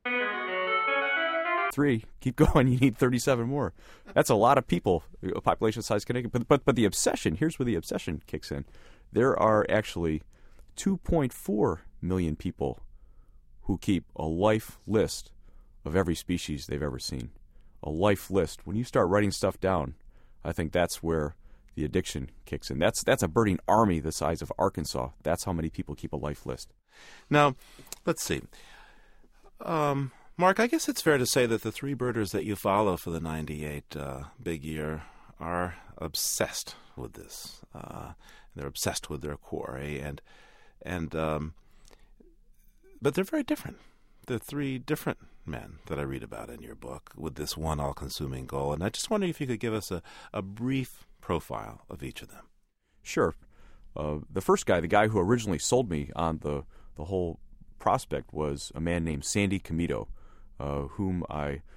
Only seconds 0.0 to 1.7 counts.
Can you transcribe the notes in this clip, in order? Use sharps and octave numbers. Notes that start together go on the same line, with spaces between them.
B3
G#3
F#4
F#3
A4
C#4
F#5
E4
E5
F4
G4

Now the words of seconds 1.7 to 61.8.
three. Keep going. You need 37 more. That's a lot of people, a population size Connecticut. But, but, but the obsession, here's where the obsession kicks in. There are actually 2.4 million people who keep a life list of every species they've ever seen. A life list. When you start writing stuff down, I think that's where the addiction kicks in. That's that's a birding army the size of Arkansas. That's how many people keep a life list. Now, let's see. Um, Mark, I guess it's fair to say that the three birders that you follow for the 98 uh, big year are obsessed with this. Uh, they're obsessed with their quarry, and and um, but they're very different. The three different men that I read about in your book with this one all consuming goal. And I just wonder if you could give us a, a brief profile of each of them. Sure. Uh, the first guy, the guy who originally sold me on the, the whole prospect, was a man named Sandy Komito, uh, whom I